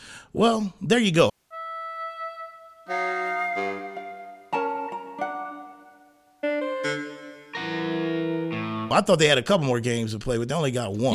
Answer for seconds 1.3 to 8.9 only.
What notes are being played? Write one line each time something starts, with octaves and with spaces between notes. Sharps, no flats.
E5
F#3 D#4 F5
G2
F5
C#4 A#4 A5 A#5
A#5
D4 F#5
D4
C5
D3
E3 A#4 F#5
A2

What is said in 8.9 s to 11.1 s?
I thought they had a couple more games to play, but they only got one.